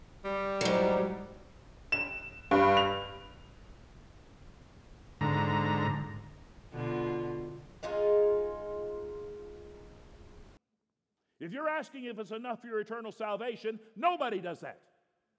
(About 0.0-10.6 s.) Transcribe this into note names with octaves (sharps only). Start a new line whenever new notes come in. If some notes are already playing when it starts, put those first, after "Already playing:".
G3
G#2 F#3
E7
G2
F7
G#2 D3 A#5
B2 D3 F4
G#3 D#4 F4 G#4